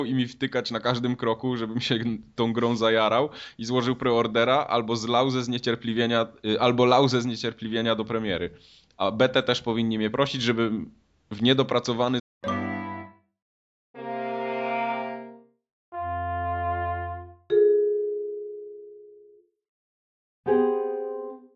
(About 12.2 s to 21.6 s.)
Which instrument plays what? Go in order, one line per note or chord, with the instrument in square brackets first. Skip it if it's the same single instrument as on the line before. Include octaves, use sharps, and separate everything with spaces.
[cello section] G2 B3 E4 [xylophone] C#5 D6
[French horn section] C3 A#3
[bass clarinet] F2 [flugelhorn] F4
[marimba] F4 G#4 A4
[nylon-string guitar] B3 C4 G4 G#4